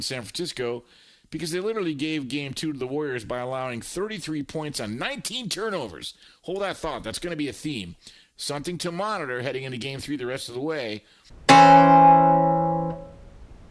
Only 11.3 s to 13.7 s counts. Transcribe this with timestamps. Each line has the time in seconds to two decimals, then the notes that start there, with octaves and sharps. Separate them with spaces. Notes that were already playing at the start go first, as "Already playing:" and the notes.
11.49 E3 C#4 C5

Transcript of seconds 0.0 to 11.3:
San Francisco because they literally gave game two to the Warriors by allowing 33 points on 19 turnovers. Hold that thought. That's going to be a theme. Something to monitor heading into game three the rest of the way.